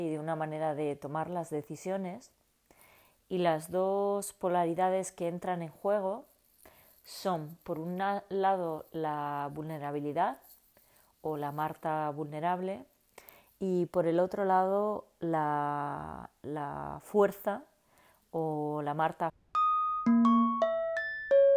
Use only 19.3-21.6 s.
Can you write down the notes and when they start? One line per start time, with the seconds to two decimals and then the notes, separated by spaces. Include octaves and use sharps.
19.55 D#6
20.06 A#3
20.25 C#6
20.62 E5
20.97 A6
21.31 C#5